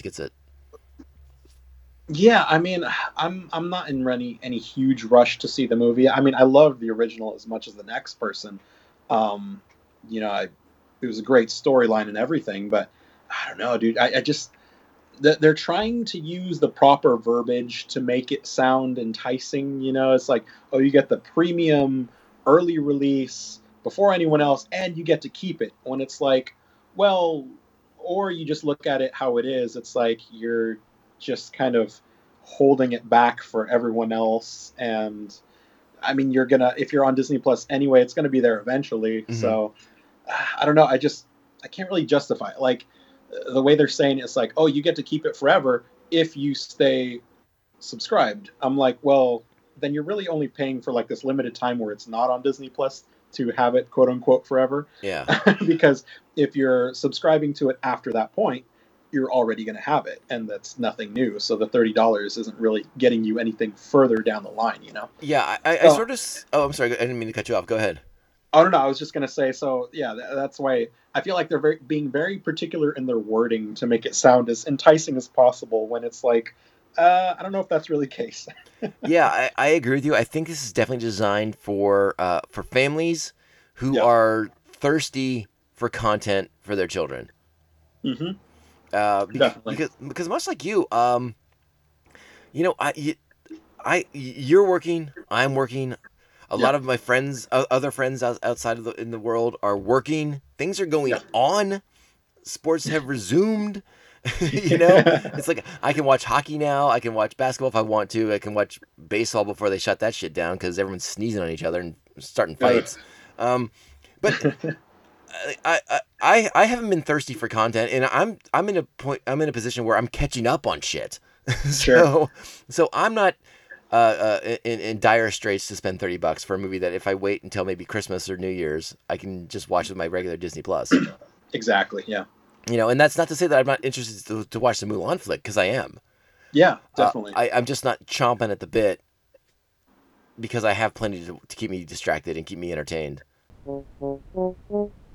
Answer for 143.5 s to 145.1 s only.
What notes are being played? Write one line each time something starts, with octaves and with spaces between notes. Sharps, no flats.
C#3
C#3
F#3
G#3